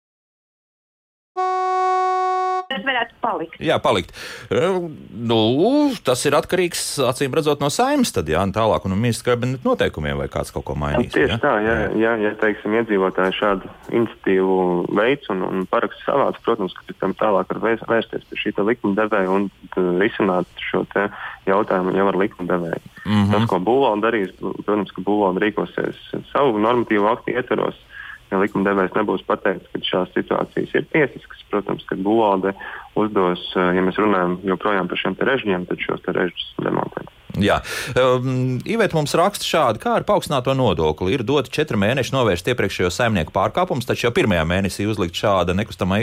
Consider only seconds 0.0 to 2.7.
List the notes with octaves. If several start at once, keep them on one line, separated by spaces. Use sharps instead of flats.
F#4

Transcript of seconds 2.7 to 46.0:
Tas varētu palikt. Jā, palikt. Nu, tas ir atkarīgs, acīm redzot, no saimnes tad, jā, un tālāk, un ministra kabineta noteikumiem, vai kāds kaut ko mainīs. Tieši jā? tā, ja, ja, ja teiksim, iedzīvotāji šādu iniciatīvu veids un, un parakstu savāds, protams, ka tam tālāk var vērsties pie šī likuma devēja un risināt šo jautājumu jau ar likuma devēju. Mm -hmm. Tas, ko būvvalde darīs, protams, ka būvvalde rīkosies savu normatīvu aktu ietvaros ja likumdevējs nebūs pateicis, ka šās situācijas ir tiesiskas, protams, kad būvvalde uzdos, eh, ja mēs runājam joprojām par šiem režģiem, tad šos režģus demontēt. Jā, um, Iveta mums raksta šādi, kā ar paaugstināto nodokli. Ir doti četri mēneši novērst iepriekšējo saimnieku pārkāpumus, taču jau pirmajā mēnesī uzlikt šāda nekustamā